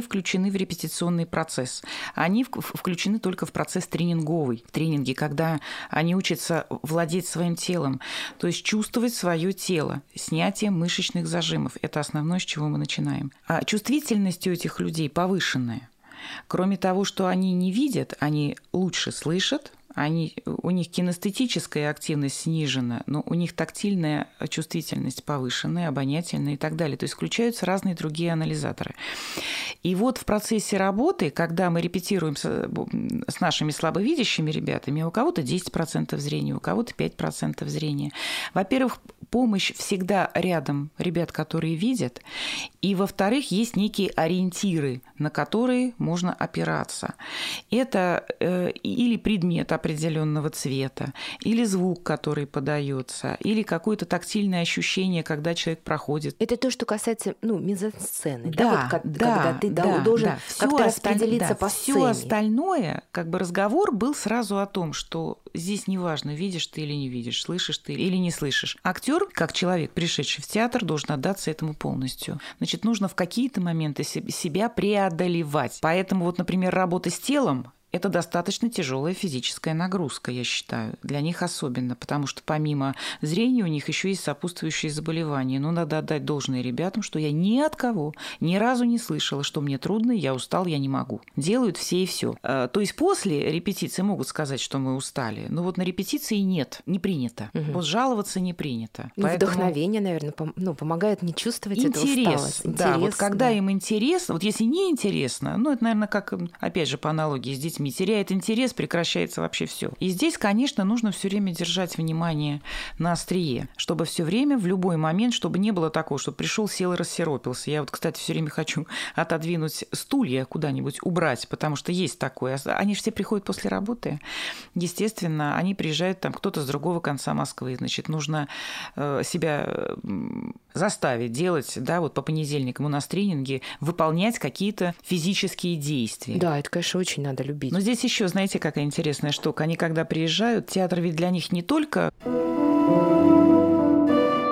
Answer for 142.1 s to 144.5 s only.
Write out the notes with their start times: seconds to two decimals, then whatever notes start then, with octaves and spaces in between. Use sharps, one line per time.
142.25 B3 E4
142.57 D4
142.87 F3
143.18 G2
143.48 B3
143.79 D4
144.09 B3 D5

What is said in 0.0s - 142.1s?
включены в репетиционный процесс. Они включены только в процесс тренинговый, в тренинге, когда они учатся владеть своим телом, то есть чувствовать свое тело, снятие мышечных зажимов. Это основное, с чего мы начинаем. А чувствительность у этих людей повышенная. Кроме того, что они не видят, они лучше слышат, они, у них кинестетическая активность снижена, но у них тактильная чувствительность повышенная, обонятельная и так далее. То есть включаются разные другие анализаторы. И вот в процессе работы, когда мы репетируем с, с нашими слабовидящими ребятами, у кого-то 10% зрения, у кого-то 5% зрения. Во-первых, помощь всегда рядом ребят, которые видят. И, во-вторых, есть некие ориентиры, на которые можно опираться. Это э, или предмет определенного цвета, или звук, который подается, или какое-то тактильное ощущение, когда человек проходит. Это то, что касается ну, мизансцены, да, да, вот, да когда ты да, должен да. как-то распределиться да, по сцене. Все остальное, как бы разговор был сразу о том, что здесь неважно, видишь ты или не видишь, слышишь ты или не слышишь. Актер, как человек, пришедший в театр, должен отдаться этому полностью. Значит, нужно в какие-то моменты себя преодолевать. Поэтому вот, например, работа с телом это достаточно тяжелая физическая нагрузка, я считаю. Для них особенно, потому что помимо зрения у них еще есть сопутствующие заболевания. Но надо отдать должное ребятам, что я ни от кого ни разу не слышала, что мне трудно, я устал, я не могу. Делают все и все. А, то есть после репетиции могут сказать, что мы устали, но вот на репетиции нет, не принято. Угу. Вот жаловаться не принято. Ну, Поэтому... Вдохновение, наверное, пом- ну, помогает не чувствовать Интерес, эту усталость. Интерес, да, вот когда да. им интересно, вот если не интересно, ну это, наверное, как, опять же, по аналогии с детьми, детьми, теряет интерес, прекращается вообще все. И здесь, конечно, нужно все время держать внимание на острие, чтобы все время, в любой момент, чтобы не было такого, что пришел, сел и рассеропился. Я вот, кстати, все время хочу отодвинуть стулья куда-нибудь, убрать, потому что есть такое. Они же все приходят после работы. Естественно, они приезжают там кто-то с другого конца Москвы. Значит, нужно э, себя заставить делать, да, вот по понедельникам у нас тренинги, выполнять какие-то физические действия. Да, это, конечно, очень надо любить. Но здесь еще, знаете, какая интересная штука. Они, когда приезжают, театр ведь для них не только